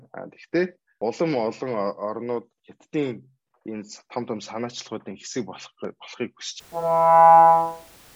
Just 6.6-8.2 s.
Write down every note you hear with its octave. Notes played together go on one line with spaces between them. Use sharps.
E3